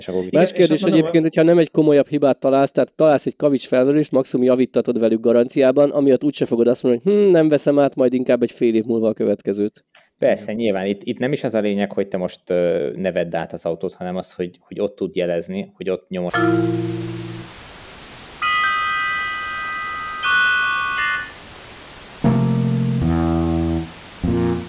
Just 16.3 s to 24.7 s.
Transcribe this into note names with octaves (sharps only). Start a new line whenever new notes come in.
A#2 F3 E4 F4
D#6 F6 B6 D#7 F#7
D#6 E6 G6
C#6 D6 F#6 D#7 G7
D6 A6 A#6 C7 F#7
C3 F3 A3 A#3
E2
F2 A#2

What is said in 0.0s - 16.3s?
És akkor Más kérdés és egyébként, hogyha nem egy komolyabb hibát találsz, tehát találsz egy kavics felverést, maximum javítatod velük garanciában, amiatt úgyse fogod azt mondani, hogy hm, nem veszem át, majd inkább egy fél év múlva a következőt. Persze, Igen. nyilván itt, itt nem is az a lényeg, hogy te most ne vedd át az autót, hanem az, hogy, hogy ott tud jelezni, hogy ott nyoma